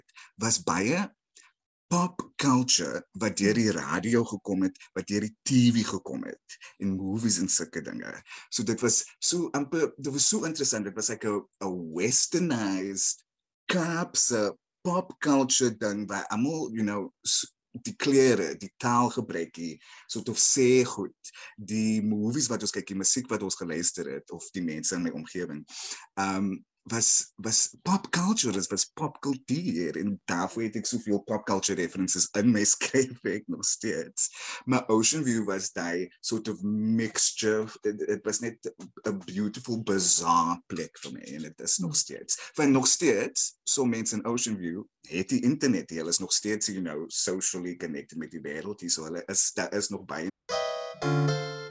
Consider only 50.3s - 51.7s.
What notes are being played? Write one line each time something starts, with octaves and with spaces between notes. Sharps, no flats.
B4 C#5 D#5 E5 G5
D3 C#4 F4
A4 C5 F5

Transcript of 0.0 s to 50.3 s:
het, was baie pop culture wat deur die radio gekom het, wat deur die TV gekom het en movies en sulke dinge. So dit was so amper dit was so interessant. Dit was like 'n 'n westernized caps pop culture ding waar almal, you know, die klere, die taalgebrekkie, soort of sê goed, die movies wat ons kyk, die musiek wat ons geluister het of die mense in my omgewing. Um was was pop culture is was pop kultuur en daarvoor het ek soveel pop culture references in my skryfwerk nog steeds. Maar Ocean View was daai sort of mixture it, it was net a beautiful bizarre plek vir my en dit is nog steeds. Want nog steeds so mense in Ocean View het die internet hulle is nog steeds you know socially connected met die wêreld hier so hulle is daar is nog baie